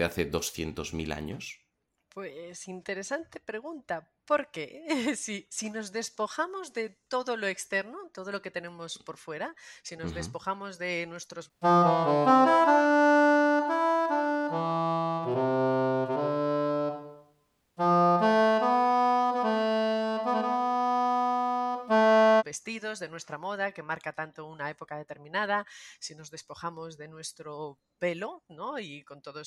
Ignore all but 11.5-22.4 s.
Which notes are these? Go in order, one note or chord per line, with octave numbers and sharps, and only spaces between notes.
F3
E3
D3
C4
E4
D4
E4
D4
E3
B2
C3
C3
D3
F3
A3
B3
B3
A3
B3
A3
B3
A3